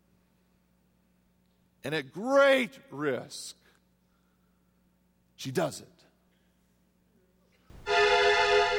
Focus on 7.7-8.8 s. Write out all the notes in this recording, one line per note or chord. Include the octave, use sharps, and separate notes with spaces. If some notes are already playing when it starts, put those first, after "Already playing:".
G#4 B4 F5 A5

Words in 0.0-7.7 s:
and at great risk, she does it.